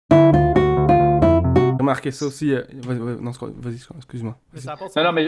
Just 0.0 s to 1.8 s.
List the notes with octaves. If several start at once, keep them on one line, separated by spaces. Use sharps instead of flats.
D3 E4
D2 F4
D2 F#4
D2
F4
D2
F2 E4
C3
F#4